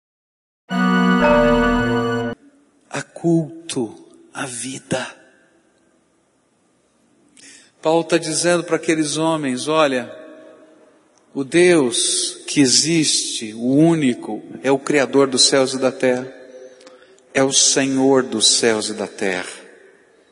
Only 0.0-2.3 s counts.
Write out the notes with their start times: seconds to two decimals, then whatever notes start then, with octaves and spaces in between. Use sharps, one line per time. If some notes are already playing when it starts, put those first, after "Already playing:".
0.71 F#3 A#3 B3 F#6
1.20 D#1 B4 D5 A#5
1.78 A#2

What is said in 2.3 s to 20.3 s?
a culto, a vida. Paulo está dizendo para aqueles homens, olha, o Deus que existe, o único, é o Criador dos céus e da terra, é o Senhor dos céus e da terra.